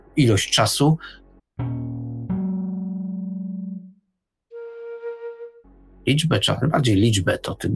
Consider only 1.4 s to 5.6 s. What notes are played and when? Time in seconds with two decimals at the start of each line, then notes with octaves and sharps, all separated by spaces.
1.59 A#2 C#4
2.29 F#3 G#3 A#3
4.51 A#4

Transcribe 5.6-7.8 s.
liczbę, bardziej liczbę, to